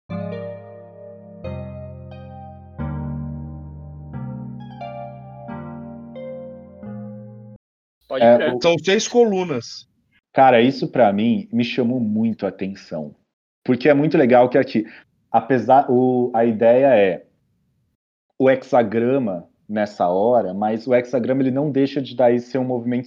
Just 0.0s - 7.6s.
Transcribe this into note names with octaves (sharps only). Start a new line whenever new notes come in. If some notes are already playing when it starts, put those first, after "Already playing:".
G#2 F3 G#3 D5
D#5
A#4 D5
F2 C3 G3 C5 D#5
D#5 G5
D#2 D3 G3 A#3
D2 C3 G3 A#3
G#5
G5
D5 F5
F2 D3 G3 A#3
C5
A#2 G#3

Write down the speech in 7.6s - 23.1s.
Pode é, São seis colunas. Cara, isso para mim me chamou muito a atenção. Porque é muito legal que aqui, apesar o, a ideia é o hexagrama nessa hora, mas o hexagrama ele não deixa de daí ser um movimento